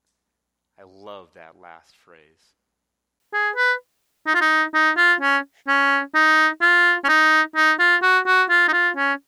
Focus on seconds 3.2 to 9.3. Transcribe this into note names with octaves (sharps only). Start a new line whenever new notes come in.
G#4
B4
D#4
F4
D#4
D#4
F4
C#4
C#4
D#4
F4
C#4
D#4
D#4
F4
F#4
F#4
F4
D#4
F4
C#4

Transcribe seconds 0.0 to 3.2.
I love that last phrase.